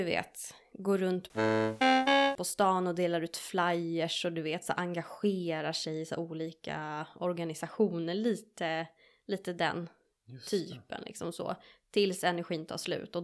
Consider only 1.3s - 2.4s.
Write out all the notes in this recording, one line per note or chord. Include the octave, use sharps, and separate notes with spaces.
A2
C4
C#4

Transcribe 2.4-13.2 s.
på stan och delar ut flyers och du vet så engagerar sig i så olika organisationer. Lite, lite den Just det. typen liksom så. Tills energin tar slut och